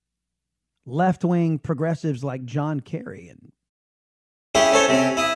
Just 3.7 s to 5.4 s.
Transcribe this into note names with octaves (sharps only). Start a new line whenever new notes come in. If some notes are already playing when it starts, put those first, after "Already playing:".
C#4 E4 G4 G#4
C#4 A4 C5 C#5
C3 C#4
E4 D#6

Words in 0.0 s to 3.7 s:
Left wing progressives like John Kerry and